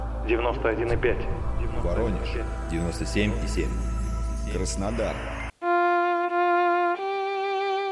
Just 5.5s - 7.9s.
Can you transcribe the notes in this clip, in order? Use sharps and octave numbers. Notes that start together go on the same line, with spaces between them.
F4
F4
G4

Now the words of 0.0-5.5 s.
91,5. Воронеж. 97,7. Краснодар.